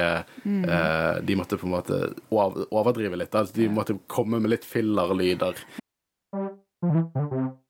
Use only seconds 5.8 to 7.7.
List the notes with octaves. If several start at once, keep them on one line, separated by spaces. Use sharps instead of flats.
G3
F3
D3
E3
C3
D3
C3